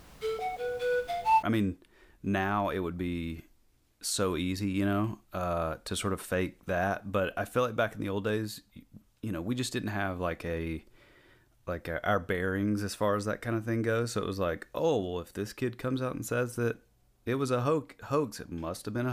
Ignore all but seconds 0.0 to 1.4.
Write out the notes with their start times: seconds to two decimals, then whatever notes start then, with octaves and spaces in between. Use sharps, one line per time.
0.22 A4
0.40 F#5
0.58 B4
0.79 B4
1.08 F5
1.25 A5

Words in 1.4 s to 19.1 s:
I mean, now it would be so easy, you know, uh, to sort of fake that. But I feel like back in the old days, you, know, we just didn't have like a like our, our bearings as far as that kind of thing goes. So it was like, oh, well, if this kid comes out and says that it was a ho- hoax, it must have been a